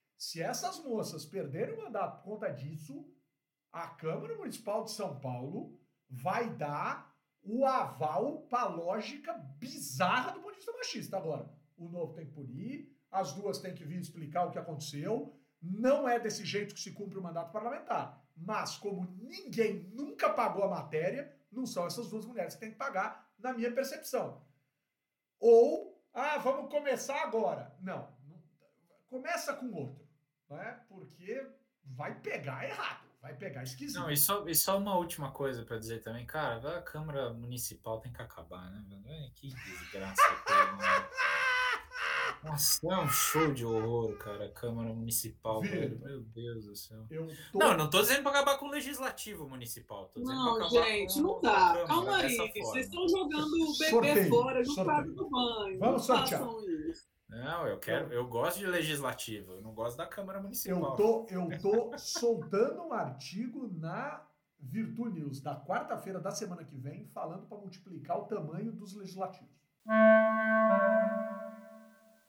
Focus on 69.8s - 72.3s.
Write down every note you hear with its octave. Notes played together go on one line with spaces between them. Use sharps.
A3
A3
G3
A3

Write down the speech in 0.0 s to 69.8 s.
Se essas moças perderem o mandato por conta disso, a Câmara Municipal de São Paulo vai dar o aval para a lógica bizarra do ponto de vista machista agora o novo tem que punir, as duas têm que vir explicar o que aconteceu. Não é desse jeito que se cumpre o mandato parlamentar. Mas, como ninguém nunca pagou a matéria, não são essas duas mulheres que têm que pagar, na minha percepção. Ou, ah, vamos começar agora. Não, não começa com outro. Né? Porque vai pegar errado, vai pegar esquisito. Não, e só, e só uma última coisa para dizer também, cara, a Câmara Municipal tem que acabar, né? Que desgraça. Nossa, é um show de horror, cara. Câmara Municipal, velho. Meu Deus do céu. Eu tô... Não, não tô dizendo pra acabar com o legislativo municipal. Tô dizendo não, gente, não dá. Calma aí. Vocês estão jogando o bebê sorteio, fora no do banho. Vamos sortear. Não, eu quero, eu gosto de legislativo, eu não gosto da Câmara Municipal. Eu tô, eu tô soltando um artigo na Virtu News da quarta-feira da semana que vem falando para multiplicar o tamanho dos legislativos.